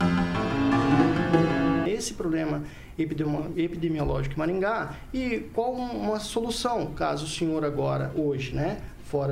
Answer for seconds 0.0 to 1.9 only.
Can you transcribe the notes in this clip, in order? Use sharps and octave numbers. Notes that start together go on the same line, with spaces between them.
F2
F2
A2
C#3
A#2
C#3
D3
E3
F3
E3
C#3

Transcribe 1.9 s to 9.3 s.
esse problema epidemiológico em Maringá e qual uma solução, caso o senhor agora, hoje, né, fora